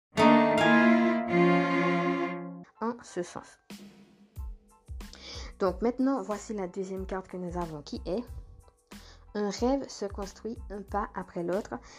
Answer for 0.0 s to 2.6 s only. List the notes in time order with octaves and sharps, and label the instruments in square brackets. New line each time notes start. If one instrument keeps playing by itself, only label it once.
[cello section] D#3 A#3 D4 [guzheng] A3 D#4
[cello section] A#3 E4 F4 [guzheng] F5 G#5
[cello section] F3 C#4 F4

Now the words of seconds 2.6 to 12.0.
en ce sens. Donc maintenant, voici la deuxième carte que nous avons qui est un rêve se construit un pas après l'autre.